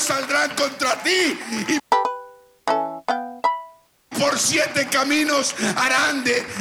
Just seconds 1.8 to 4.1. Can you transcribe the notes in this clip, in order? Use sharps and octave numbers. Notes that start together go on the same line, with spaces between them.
G4 A4 B4
B4
E3 C#4 A4
B3 F5 G5
E5 B5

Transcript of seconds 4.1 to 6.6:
por siete caminos harán de,